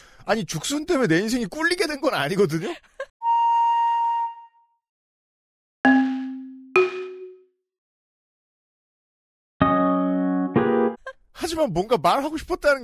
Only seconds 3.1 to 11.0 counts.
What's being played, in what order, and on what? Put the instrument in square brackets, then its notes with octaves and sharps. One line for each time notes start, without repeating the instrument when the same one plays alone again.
[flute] A#5
[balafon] C4
F#4
[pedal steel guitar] F#3 C#4 D#5 D#6
A#3 F4 G4 G#4 B4